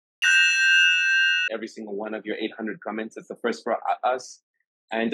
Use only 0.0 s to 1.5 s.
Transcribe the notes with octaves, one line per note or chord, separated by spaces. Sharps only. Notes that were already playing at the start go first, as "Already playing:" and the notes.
F#6 G6 A#6 E7 F7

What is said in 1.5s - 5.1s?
every single one of your 800 comments. It's the first for us. And